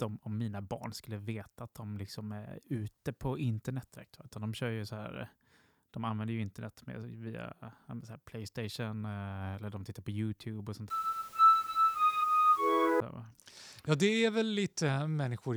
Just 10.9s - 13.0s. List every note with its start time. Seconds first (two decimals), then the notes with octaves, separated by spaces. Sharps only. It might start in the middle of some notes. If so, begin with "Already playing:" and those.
Already playing: E6
11.33 E6
11.64 E6
11.95 D#6
12.25 D#6
12.56 E4 G#4 B4 C#6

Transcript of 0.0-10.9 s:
om, om mina barn skulle veta att de liksom är ute på internet direkt. Va? Utan de kör ju så här, de använder ju internet med, via här Playstation eh, eller de tittar på YouTube och sånt